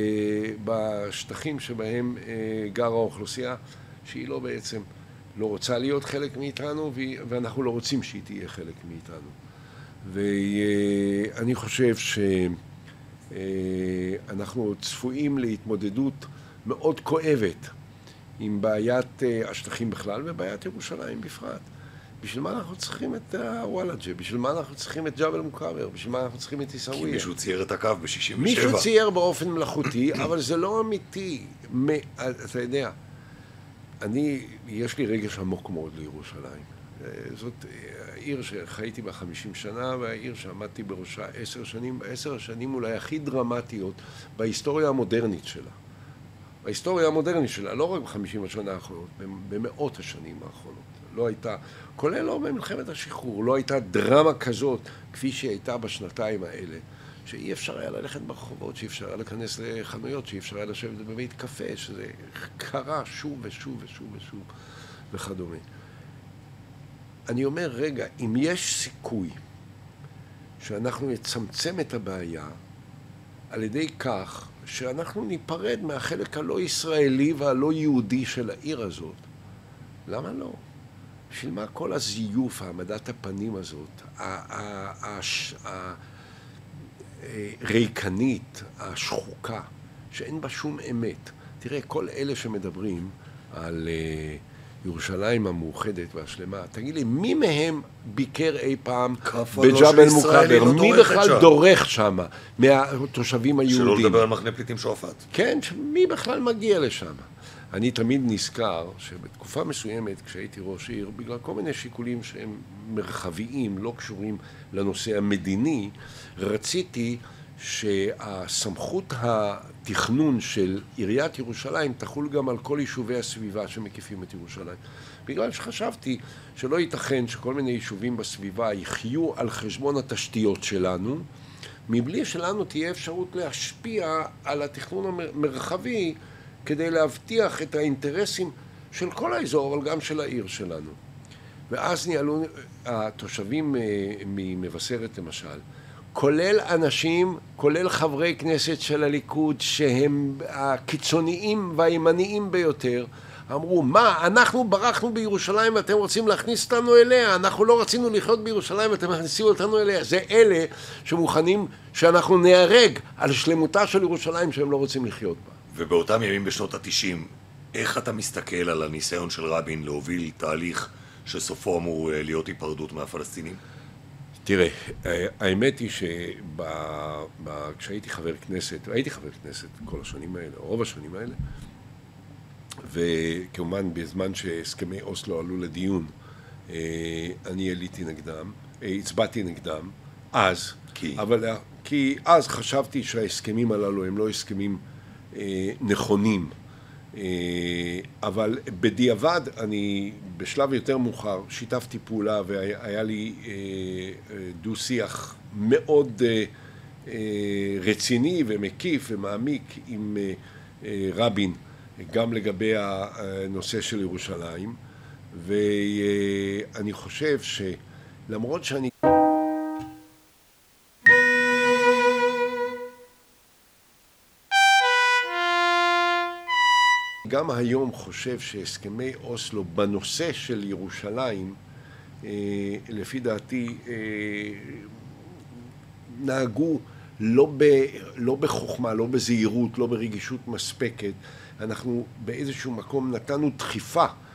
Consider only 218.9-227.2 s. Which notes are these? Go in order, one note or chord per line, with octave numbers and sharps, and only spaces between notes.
D#4 B4 G5
B3 B4 A#6
G5
B4
F4
B5